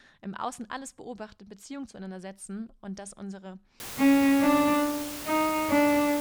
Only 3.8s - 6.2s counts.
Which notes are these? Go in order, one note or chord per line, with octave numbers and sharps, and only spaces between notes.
C#4
D4
D#4
D4